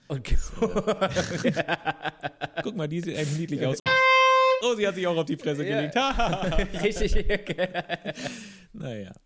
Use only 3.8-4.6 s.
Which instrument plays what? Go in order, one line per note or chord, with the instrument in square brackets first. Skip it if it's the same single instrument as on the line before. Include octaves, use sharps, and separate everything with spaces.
[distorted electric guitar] C5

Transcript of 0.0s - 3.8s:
Okay. Guck mal, die sieht eigentlich niedlich aus.